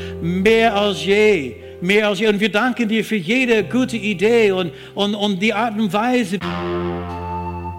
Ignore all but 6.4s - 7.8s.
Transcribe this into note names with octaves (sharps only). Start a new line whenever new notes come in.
F2 F4
A5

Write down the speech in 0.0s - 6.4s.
mehr als je mehr als je. Und wir danken dir für jede gute Idee und, und, und die Art und Weise,